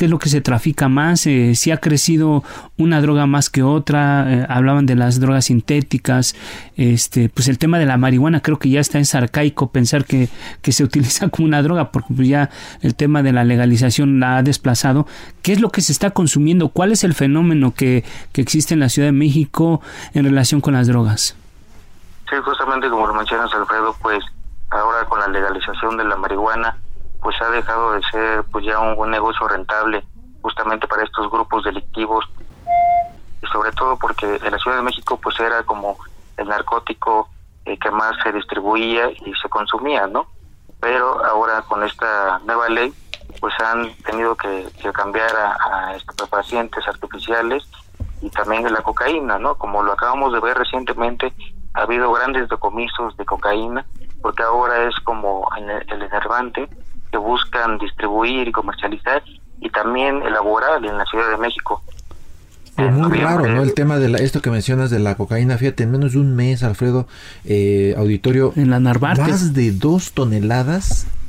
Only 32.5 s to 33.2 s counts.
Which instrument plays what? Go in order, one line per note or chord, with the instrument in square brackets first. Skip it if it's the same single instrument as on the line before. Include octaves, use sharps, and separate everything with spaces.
[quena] F5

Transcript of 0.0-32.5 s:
¿Qué es lo que se trafica más? Eh, ¿Si ha crecido una droga más que otra? Eh, hablaban de las drogas sintéticas. Este, pues el tema de la marihuana creo que ya está es arcaico pensar que, que se utiliza como una droga porque ya el tema de la legalización la ha desplazado. ¿Qué es lo que se está consumiendo? ¿Cuál es el fenómeno que, que existe en la Ciudad de México en relación con las drogas? Sí, justamente como lo mencionas, Alfredo, pues ahora con la legalización de la marihuana, pues ha dejado de ser pues ya un, negocio rentable justamente para estos grupos delictivos